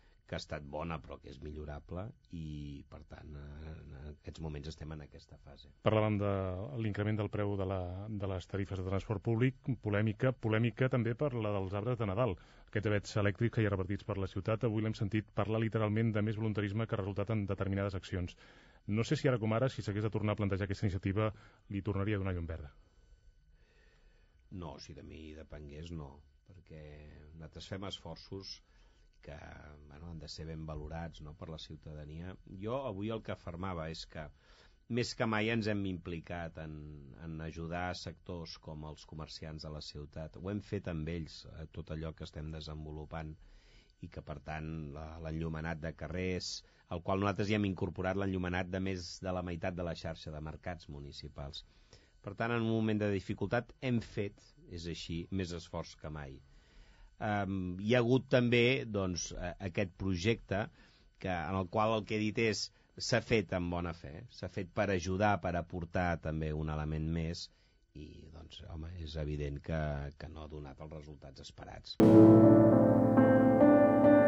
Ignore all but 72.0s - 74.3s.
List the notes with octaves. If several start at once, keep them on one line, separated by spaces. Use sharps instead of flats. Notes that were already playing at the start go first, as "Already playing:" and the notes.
Already playing: B1 A2 E3
E4
D4
C4
C4
D4
D4